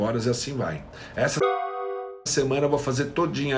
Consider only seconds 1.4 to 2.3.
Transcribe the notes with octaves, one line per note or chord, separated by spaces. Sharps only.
G4 B4 F5 F#5 C#6 D#6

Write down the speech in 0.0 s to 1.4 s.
horas e assim vai. Essa